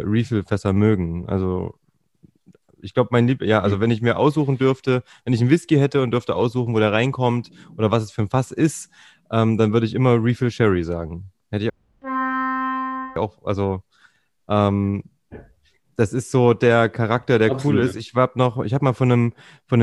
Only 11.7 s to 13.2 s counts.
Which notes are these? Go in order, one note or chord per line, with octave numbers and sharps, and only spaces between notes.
C4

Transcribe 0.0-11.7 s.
Refill-Fässer mögen. Also ich glaube, mein Lieb, ja, also wenn ich mir aussuchen dürfte, wenn ich einen Whisky hätte und dürfte aussuchen, wo der reinkommt oder was es für ein Fass ist, ähm, dann würde ich immer Refill Sherry sagen. Hätte ich